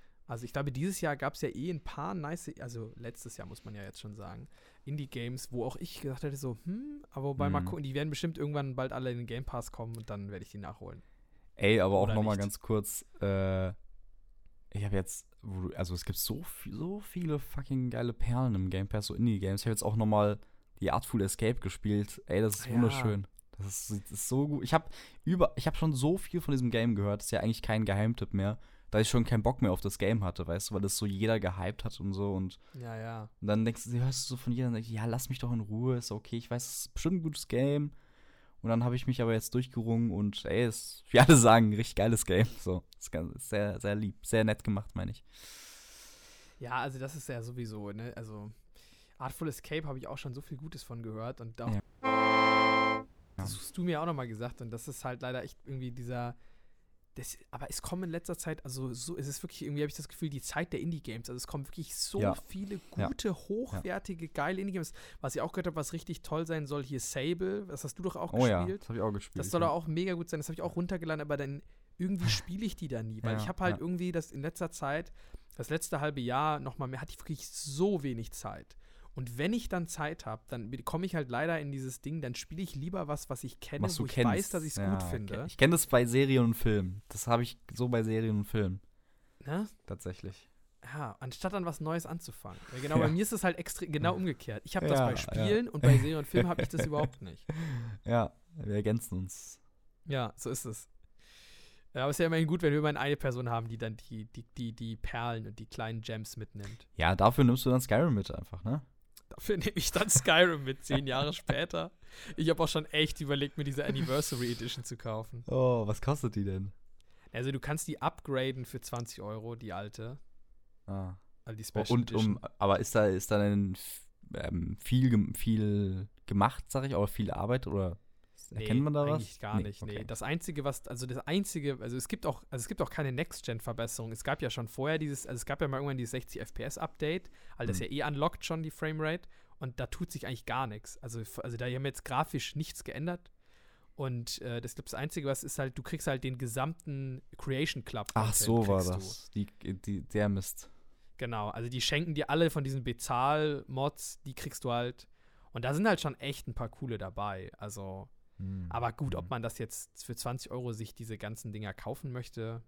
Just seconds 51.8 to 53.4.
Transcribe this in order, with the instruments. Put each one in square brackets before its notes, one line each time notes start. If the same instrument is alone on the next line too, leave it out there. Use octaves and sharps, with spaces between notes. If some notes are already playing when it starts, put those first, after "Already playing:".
[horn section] A2 C4 C6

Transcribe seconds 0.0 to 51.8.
Also ich glaube, dieses Jahr gab es ja eh ein paar nice, also letztes Jahr muss man ja jetzt schon sagen, Indie-Games, wo auch ich gesagt hätte, so, hm, aber wobei mal Mhm. gucken, die werden bestimmt irgendwann bald alle in den Game Pass kommen und dann werde ich die nachholen. Ey, aber auch Oder noch mal nicht. ganz kurz, äh, ich habe jetzt, also es gibt so, viel, so viele fucking geile Perlen im Game Pass, so Indie-Games. Ich habe jetzt auch noch mal die Artful Escape gespielt. Ey, das ist Ja. wunderschön. Das ist, das ist so gut. Ich habe über, ich habe schon so viel von diesem Game gehört. Das ist ja eigentlich kein Geheimtipp mehr, da ich schon keinen Bock mehr auf das Game hatte, weißt du, weil das so jeder gehypt hat und so und Ja, ja. und dann denkst du, hörst du so von jedem, denkst, ja, lass mich doch in Ruhe, ist okay, ich weiß, es ist bestimmt ein gutes Game. Und dann habe ich mich aber jetzt durchgerungen und ey, ist, wie alle sagen, ein richtig geiles Game. So, ist, ganz, ist sehr, sehr lieb, sehr nett gemacht, meine ich. Ja, also das ist ja sowieso, ne? Also Artful Escape habe ich auch schon so viel Gutes von gehört und auch Ja.